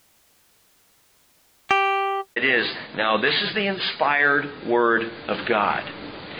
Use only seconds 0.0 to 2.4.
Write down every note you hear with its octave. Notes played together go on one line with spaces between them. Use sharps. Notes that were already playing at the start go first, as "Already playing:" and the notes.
G4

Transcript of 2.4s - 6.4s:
it is. No, this is the inspired Word of God.